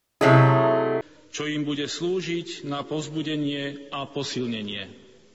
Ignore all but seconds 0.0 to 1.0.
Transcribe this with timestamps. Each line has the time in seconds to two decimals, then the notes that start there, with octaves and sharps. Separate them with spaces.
0.21 C3 F#3 A3 D#4 E4 G#4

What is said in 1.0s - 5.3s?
čo im bude slúžiť na pozbudenie a posilnenie.